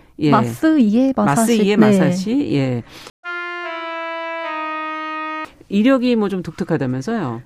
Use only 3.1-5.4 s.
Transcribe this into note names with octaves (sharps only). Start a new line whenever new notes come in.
F4
E4
D#4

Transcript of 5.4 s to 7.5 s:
이력이 뭐 좀 독특하다면서요?